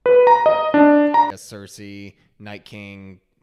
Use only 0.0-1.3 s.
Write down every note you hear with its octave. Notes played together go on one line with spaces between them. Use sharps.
B4
A#5
D#5
D4
A#5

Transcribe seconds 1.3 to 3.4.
a Cersei Night King